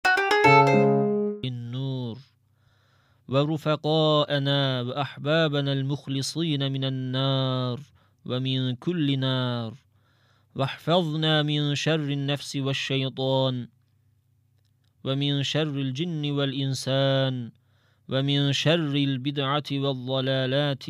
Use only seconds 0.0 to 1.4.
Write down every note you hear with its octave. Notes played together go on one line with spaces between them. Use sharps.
F#4
G4
G#4
C#3 A4
C5
G#3